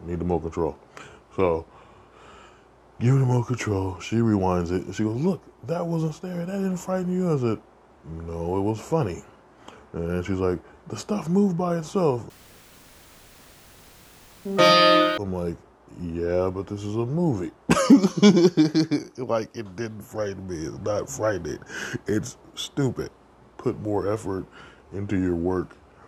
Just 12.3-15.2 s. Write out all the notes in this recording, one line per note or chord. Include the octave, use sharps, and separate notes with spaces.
G3
F3 D#4 D#5
F#6